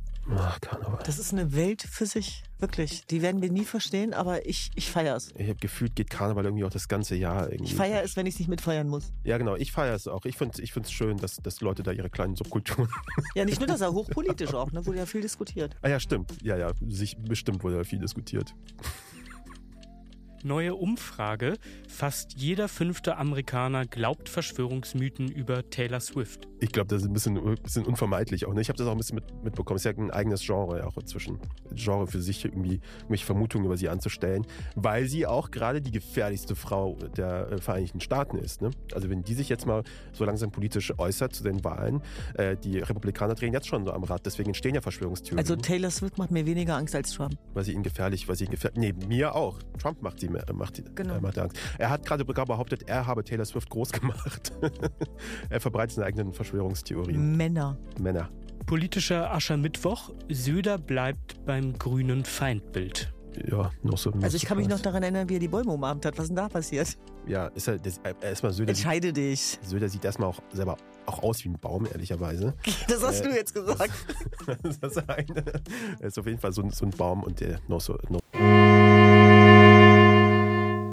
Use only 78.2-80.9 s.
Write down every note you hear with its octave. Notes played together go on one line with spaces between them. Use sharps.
G#2 F4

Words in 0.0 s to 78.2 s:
Ach, Karneval. Das ist eine Welt für sich, wirklich. Die werden wir nie verstehen, aber ich, ich feiere es. Ich habe gefühlt, geht Karneval irgendwie auch das ganze Jahr irgendwie. Ich feiere es, wenn ich es nicht mitfeiern muss. Ja, genau. Ich feiere es auch. Ich finde es ich find's schön, dass, dass Leute da ihre kleinen Subkulturen. Ja, nicht nur das, aber hochpolitisch auch, ne? Wurde ja viel diskutiert. ah ja, stimmt. Ja, ja. Sich, bestimmt wurde da viel diskutiert. Neue Umfrage. Fast jeder fünfte Amerikaner glaubt Verschwörungsmythen über Taylor Swift. Ich glaube, das ist ein bisschen, ein bisschen unvermeidlich auch. Ne? Ich habe das auch ein bisschen mit, mitbekommen. Es ist ja ein eigenes Genre auch inzwischen. Genre für sich irgendwie mich Vermutungen über sie anzustellen, weil sie auch gerade die gefährlichste Frau der äh, Vereinigten Staaten ist. Ne? Also wenn die sich jetzt mal so langsam politisch äußert zu den Wahlen, äh, die Republikaner drehen jetzt schon so am Rad. Deswegen entstehen ja Verschwörungstheorien. Also Taylor Swift macht mir weniger Angst als Trump. weil sie ihn gefährlich, weil sie ihn gefährlich. Nee, mir auch. Trump macht sie mehr- macht, Genau. äh, macht Angst. Er hat gerade sogar behauptet, er habe Taylor Swift groß gemacht. er verbreitet seine eigenen Verschwörungstheorien. Männer. Männer. Politischer Aschermittwoch. Söder bleibt beim grünen Feindbild. Ja, noch so. Also ich kann mich noch da. daran erinnern, wie er die Bäume umarmt hat. Was ist denn da passiert? Ja, ist er, das, er erstmal Söder, sieht, Entscheide dich. Söder sieht erstmal auch selber auch aus wie ein Baum, ehrlicherweise. Das hast Äh, du jetzt gesagt. das ist, eine, er ist auf jeden Fall so, ein- so ein Baum und der, no, so, no